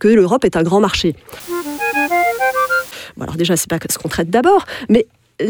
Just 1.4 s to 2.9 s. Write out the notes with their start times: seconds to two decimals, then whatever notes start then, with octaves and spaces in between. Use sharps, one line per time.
1.49 F4
1.64 D4
1.78 A#4 G#5
1.93 D4 G#5
2.08 F4 F5
2.24 A#4
2.38 C5 G5
2.53 C5 D6
2.68 C5 F6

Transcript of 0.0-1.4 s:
que l'Europe est un grand marché.